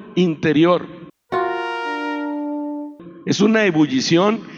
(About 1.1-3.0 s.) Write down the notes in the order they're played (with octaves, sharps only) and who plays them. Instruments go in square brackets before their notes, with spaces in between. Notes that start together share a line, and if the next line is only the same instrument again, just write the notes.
[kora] F4 F#4 [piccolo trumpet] A#4
[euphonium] D4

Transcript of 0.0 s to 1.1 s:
interior,